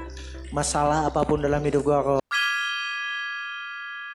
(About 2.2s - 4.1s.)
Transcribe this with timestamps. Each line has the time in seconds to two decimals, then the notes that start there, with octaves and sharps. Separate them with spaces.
2.31 D6 F6 G#6 B6 D#7 G7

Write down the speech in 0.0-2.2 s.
masalah apa pun dalam hidup gue ke